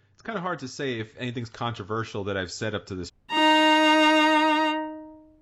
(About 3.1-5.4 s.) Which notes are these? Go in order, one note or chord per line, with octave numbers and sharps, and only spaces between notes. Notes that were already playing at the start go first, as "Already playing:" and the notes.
D#4 A#5